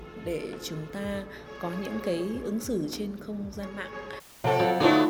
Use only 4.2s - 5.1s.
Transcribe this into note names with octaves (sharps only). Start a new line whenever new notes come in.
C3 F3 A4
F2 F#3
D3 F#3 A3 B3 D4 D#4 F4 F#4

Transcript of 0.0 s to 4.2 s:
để chúng ta có những cái ứng xử trên không gian mạng.